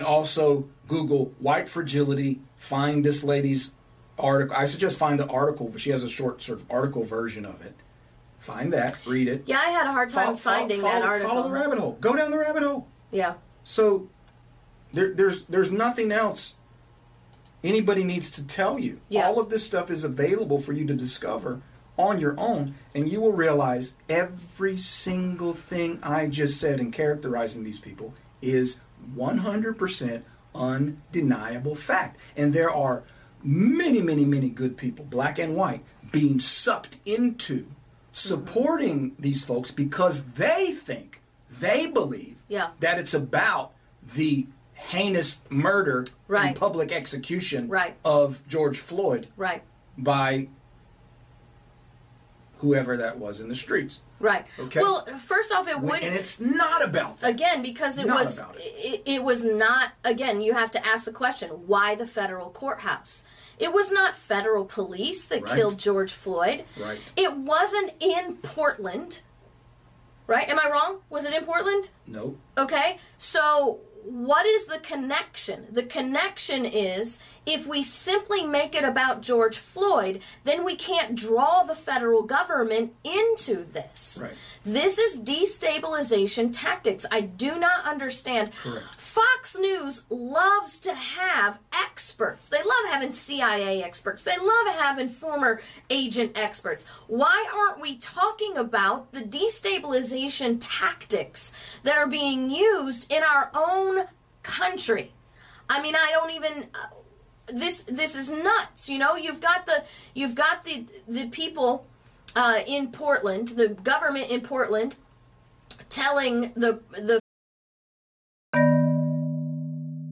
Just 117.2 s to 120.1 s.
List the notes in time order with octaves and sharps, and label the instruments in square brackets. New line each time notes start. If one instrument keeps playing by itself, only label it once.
[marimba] D#3 B3 D5 D#5 A#6